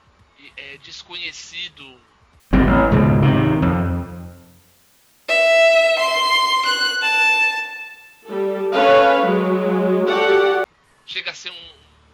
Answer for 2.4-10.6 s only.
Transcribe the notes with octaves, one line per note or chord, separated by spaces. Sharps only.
G1 G#2 G3 C4
A1
C#2 G#2 B2
C3 D#3
F2
E5
C6
F#6
A5
G3 A4
C#4 A4 B4 C#5 F5
F#3 G#3
F#4 G4 A4 D5 F#5